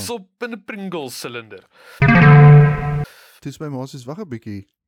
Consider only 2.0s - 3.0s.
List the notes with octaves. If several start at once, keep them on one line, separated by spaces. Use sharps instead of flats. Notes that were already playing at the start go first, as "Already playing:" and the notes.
C#3
A#3
F3
D3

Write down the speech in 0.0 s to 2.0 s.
sop in 'n Pringles silinder.